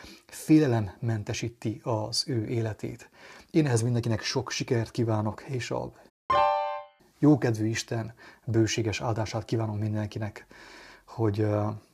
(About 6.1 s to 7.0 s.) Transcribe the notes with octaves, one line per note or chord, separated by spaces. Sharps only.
D5 G5 A5 C6